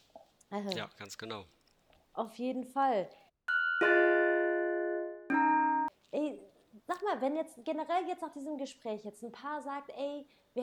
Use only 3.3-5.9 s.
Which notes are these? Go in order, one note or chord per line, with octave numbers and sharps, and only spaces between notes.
F6 F#6
F4 G#4 D#5 C6 F#6 A6
C#4 D#4 A#5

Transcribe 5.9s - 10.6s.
Ey, sag mal, wenn jetzt generell jetzt nach diesem Gespräch jetzt ein Paar sagt, ey, wir